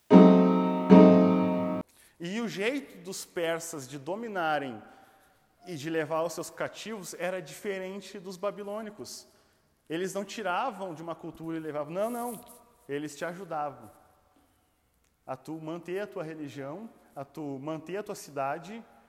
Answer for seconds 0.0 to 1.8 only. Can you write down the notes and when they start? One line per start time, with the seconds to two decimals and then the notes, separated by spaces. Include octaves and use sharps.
0.10 F#3 A3 C4 D#4
0.90 F#3 A3 C4 D#4